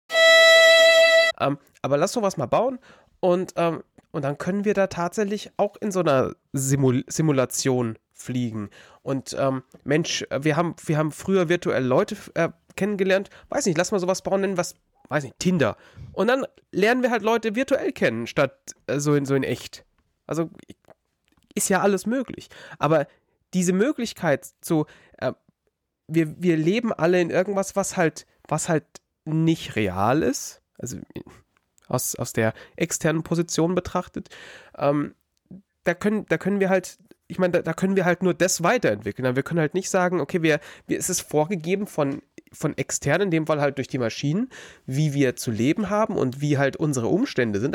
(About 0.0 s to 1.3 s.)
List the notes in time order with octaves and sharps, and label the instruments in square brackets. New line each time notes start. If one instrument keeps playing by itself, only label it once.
[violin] E5